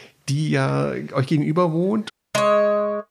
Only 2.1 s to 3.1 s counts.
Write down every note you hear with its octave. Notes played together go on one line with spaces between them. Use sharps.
G#3 C#5